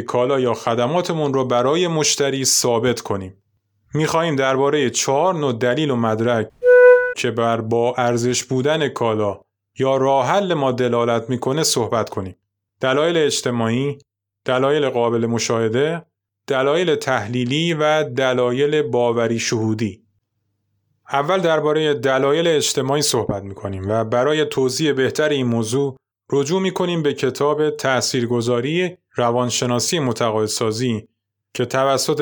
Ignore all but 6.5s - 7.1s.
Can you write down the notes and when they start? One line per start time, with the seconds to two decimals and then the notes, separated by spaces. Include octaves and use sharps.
6.63 B4